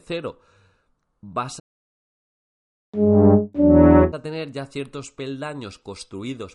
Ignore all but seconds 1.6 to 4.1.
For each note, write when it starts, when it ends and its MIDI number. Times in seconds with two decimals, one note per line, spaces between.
2.96 3.34 43
2.96 3.41 56
3.57 4.03 40
3.57 4.03 54
3.57 4.00 62